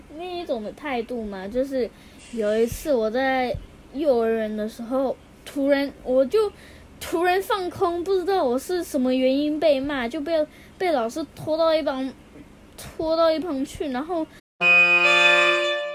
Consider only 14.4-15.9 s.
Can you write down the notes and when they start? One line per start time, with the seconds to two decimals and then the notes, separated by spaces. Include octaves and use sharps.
14.62 F3 D#7
15.04 D5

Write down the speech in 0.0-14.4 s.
另一种的态度吗？就是有一次我在幼儿园的时候，突然我就。突然放空，不知道我是什么原因被骂，就被被老师拖到一旁，拖到一旁去。然后